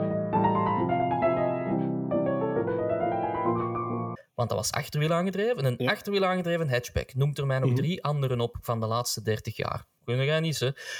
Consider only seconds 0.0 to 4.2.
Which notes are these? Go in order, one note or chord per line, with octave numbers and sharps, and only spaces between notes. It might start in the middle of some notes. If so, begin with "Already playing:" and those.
Already playing: A2 E3 G3 D#5
D#5
A2 E3 G3 A5
A#5
C6
B5
C3 F3
F5
F5
G#5
C3 F3 E5
D#5
C3 E3 G3
C3 E3 G3 D5
C#5
A4
A2 F3 A#4
B4
D#5
E5
A2 F3 F5
G5
G#5
B5
A#2 F3 C6
D6
C#6
D6
A#2 F3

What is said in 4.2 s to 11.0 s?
Want dat was achterwiel aangedreven. Een Ja. Mhm. achterwiel aangedreven hatchback. Noemt er mij nog drie anderen op van de laatste 30 jaar. Kunnen jij niet, hè?